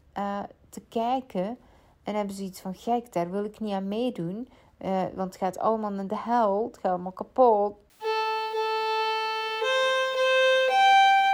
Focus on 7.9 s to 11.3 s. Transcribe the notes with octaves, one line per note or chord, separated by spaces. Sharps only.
A4
A4
C5
C5
G5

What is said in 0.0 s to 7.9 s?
uh, te kijken en hebben zoiets van: gek, daar wil ik niet aan meedoen. Uh, want het gaat allemaal naar de hel, het gaat allemaal kapot.